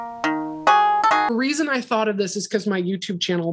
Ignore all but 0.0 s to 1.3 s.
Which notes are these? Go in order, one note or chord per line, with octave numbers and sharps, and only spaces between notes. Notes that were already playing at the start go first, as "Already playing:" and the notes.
Already playing: A#3
D#3
G3 F#4 G#4
A4
D#3 F#4 G#4